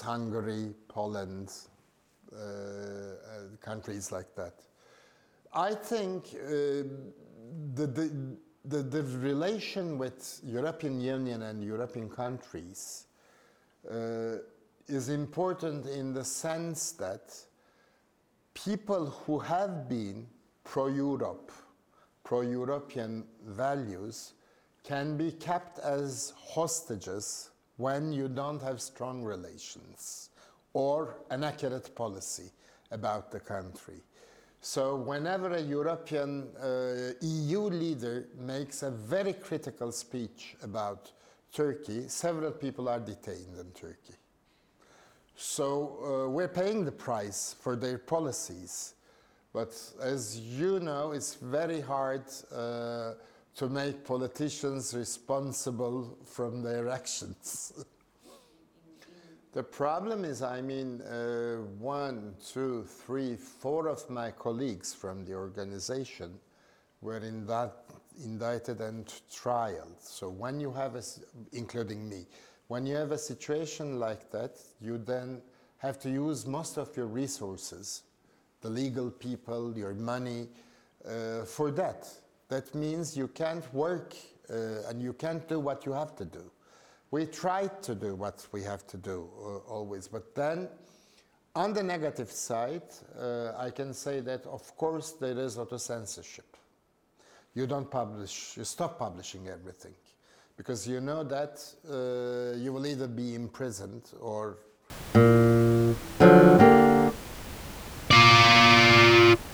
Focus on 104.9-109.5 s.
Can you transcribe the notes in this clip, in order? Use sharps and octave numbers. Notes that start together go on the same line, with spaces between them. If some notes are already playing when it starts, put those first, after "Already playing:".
A#2
D3 F3 F#3
D3 A#3 G4
F4 D5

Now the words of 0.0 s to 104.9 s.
Hungary, Poland, uh, countries like that. I think uh, the, the, the, the, relation with European Union and European countries uh, is important in the sense that people who have been pro-Europe, pro-European values can be kept as hostages when you don't have strong relations or an accurate policy about the country. So whenever a European uh, EU leader makes a very critical speech about Turkey, several people are detained in Turkey. So uh, we're paying the price for their policies. But as you know, it's very hard uh, to make politicians responsible from their actions. the problem is, I mean, uh, one, two, three, four of my colleagues from the organization were in that indicted and trialed. So when you have a, including me, when you have a situation like that, you then have to use most of your resources, the legal people, your money, uh, for that that means you can't work uh, and you can't do what you have to do. We try to do what we have to do uh, always, but then on the negative side, uh, I can say that of course there is auto censorship. You don't publish, you stop publishing everything because you know that uh, you will either be imprisoned or